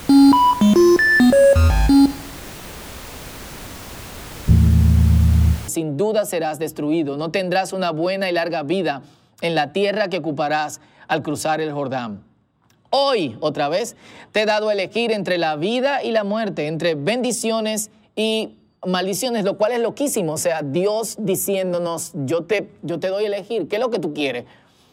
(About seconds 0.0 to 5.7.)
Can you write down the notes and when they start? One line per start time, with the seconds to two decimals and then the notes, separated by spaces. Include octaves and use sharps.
0.09 C#4
0.33 B5
0.61 G#3
0.76 F4
0.99 A6
1.20 B3
1.33 C#5
1.56 E2
1.70 G#1
1.89 C#4
4.48 D#2 A2 E3 G#3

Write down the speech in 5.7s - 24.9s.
sin duda serás destruido. No tendrás una buena y larga vida en la tierra que ocuparás al cruzar el Jordán. Hoy, otra vez, te he dado a elegir entre la vida y la muerte, entre bendiciones y maldiciones, lo cual es loquísimo. O sea, Dios diciéndonos, yo te, yo te doy a elegir, ¿qué es lo que tú quieres?